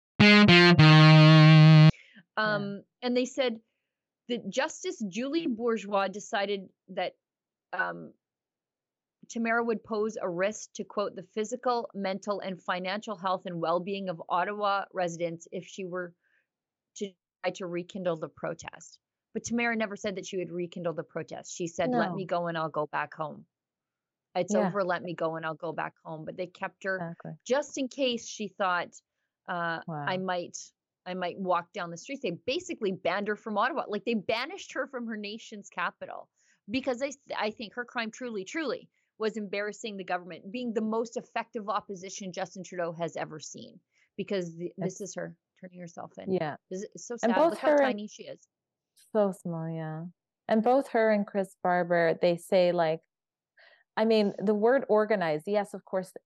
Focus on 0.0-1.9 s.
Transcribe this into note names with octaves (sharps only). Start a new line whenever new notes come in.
G#3
F3
D#3